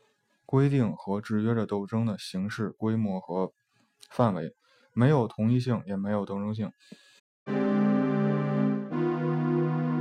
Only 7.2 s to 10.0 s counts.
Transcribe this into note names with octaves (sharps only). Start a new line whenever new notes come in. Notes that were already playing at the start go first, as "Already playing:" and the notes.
D3 G#3 C4 G4 D5
D#3 B3 F4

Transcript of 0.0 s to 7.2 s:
规定和制约着斗争的形式、规模和。范围没有同一性，也没有斗争性，